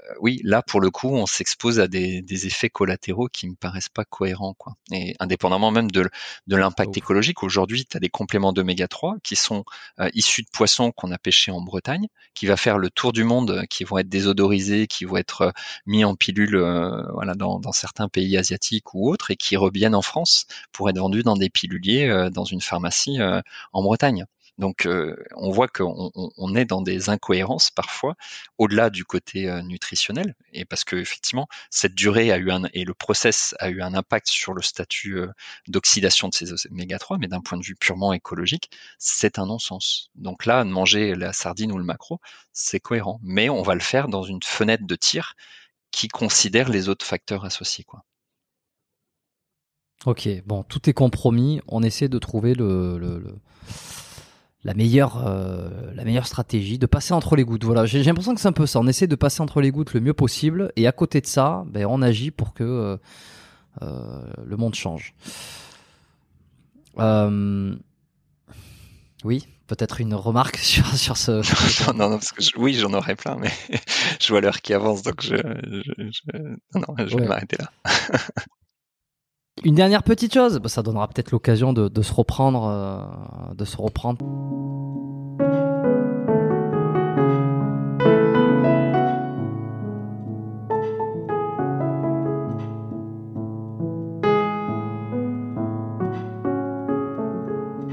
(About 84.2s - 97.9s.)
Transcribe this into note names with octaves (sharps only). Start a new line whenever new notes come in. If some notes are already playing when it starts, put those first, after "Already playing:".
Already playing: C#3 F#3 D#4
C#3
C#3
D#3 C#4 C#5
G#3 B3 B4
D#3 A3 A4
F#4
D#3 G#4
F#4
C#3 G#4
G#3
B4
E3 A3 A4
B3 B4
C#3
E4 E5
B3 F#4 F#5
A2
G#3
A2
A3 A4 A5
A4 A5
E3
G#4 G#5
C#3 F#4 F#5
E4 E5
A3 E4 E5
G#4
A2
A2
A2
E3
G#3 G#4
A2
B3
A2
F#3 F#4
C#4 F#4
C#4 G#4
A3 A4
F#3
G#4
C#3